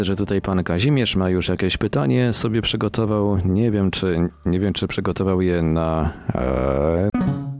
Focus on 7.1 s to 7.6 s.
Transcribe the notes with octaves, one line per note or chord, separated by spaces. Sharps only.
B3
F#3
C#3